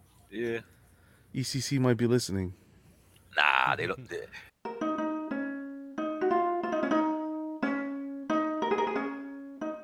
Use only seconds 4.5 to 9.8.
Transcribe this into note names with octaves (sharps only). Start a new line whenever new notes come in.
A#4
D#4
D#4
C#4
D#4
F#4
F4
F4
D#4
C#4
D#4
C#4
D#4
A#4
G#4
A#4
G#4
C#4
D#4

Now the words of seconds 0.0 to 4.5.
Yeah. ECC might be listening. Nah, they don't. They,